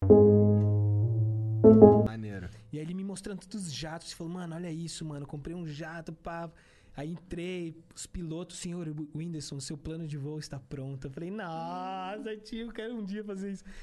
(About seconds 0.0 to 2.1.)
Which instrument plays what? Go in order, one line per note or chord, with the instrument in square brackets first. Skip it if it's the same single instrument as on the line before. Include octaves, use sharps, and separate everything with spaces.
[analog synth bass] G2
[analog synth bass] G#2 [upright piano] G#3 G#4
[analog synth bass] A#2
A2
[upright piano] A3 A4
G#3 G#4